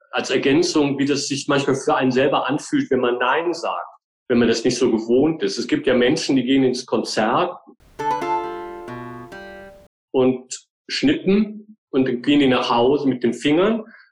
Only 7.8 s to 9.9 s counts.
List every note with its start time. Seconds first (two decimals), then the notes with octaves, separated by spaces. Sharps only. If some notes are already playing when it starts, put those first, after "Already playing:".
7.99 D3 A4
8.11 B4
8.21 F4 A4
8.43 G3
8.88 B2
9.32 G3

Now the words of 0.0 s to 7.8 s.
als Ergänzung, wie das sich manchmal für einen selber anfühlt, wenn man Nein sagt, wenn man das nicht so gewohnt ist. Es gibt ja Menschen, die gehen ins Konzert